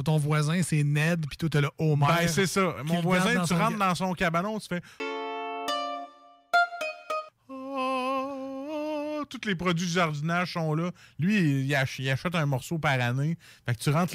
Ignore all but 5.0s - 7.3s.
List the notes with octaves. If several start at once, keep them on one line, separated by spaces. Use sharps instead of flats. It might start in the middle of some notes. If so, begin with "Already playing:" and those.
Already playing: C#4 F4 A4
D5
F5
D#5
D#5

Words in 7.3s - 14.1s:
Oh, tous les produits du jardinage sont là. Lui, il, ach- il achète un morceau par année. Fait que tu rentres